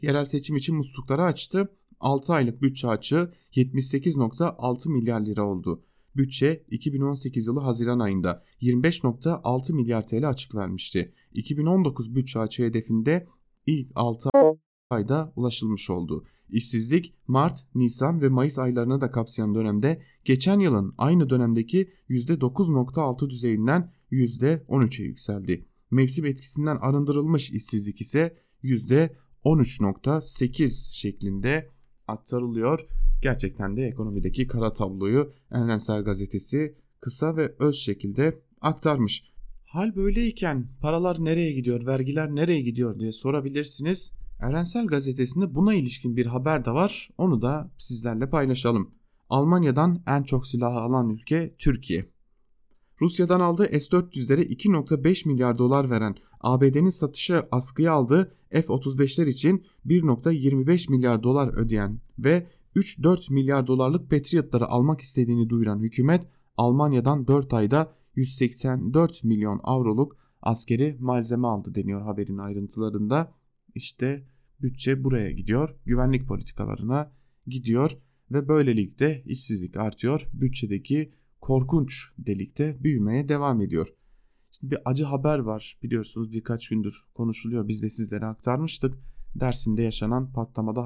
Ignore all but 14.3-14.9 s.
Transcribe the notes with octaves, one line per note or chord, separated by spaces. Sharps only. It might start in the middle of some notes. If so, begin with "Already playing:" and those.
C#4
D#3